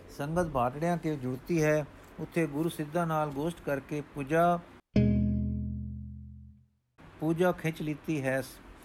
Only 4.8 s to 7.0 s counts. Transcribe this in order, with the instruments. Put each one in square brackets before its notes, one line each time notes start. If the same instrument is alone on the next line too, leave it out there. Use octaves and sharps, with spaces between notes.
[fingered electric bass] D#2 B2 C4 [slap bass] G#3